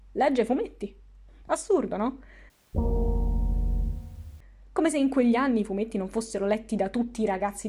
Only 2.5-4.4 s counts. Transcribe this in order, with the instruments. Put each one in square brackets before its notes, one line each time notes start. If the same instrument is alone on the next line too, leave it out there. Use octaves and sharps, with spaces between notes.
[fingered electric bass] F1 D2 A#3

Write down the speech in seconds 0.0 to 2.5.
legge fumetti. Assurdo, no?